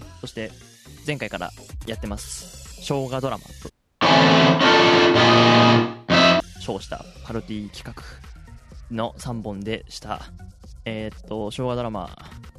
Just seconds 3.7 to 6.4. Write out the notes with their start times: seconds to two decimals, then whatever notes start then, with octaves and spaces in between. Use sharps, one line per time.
4.02 D3 E3 A3 C4 C#4 E4
4.61 C#4 D#4 F4 A4 D5
5.15 A#2 D#4 F4 G4 G#4
6.10 F2 D#4 E5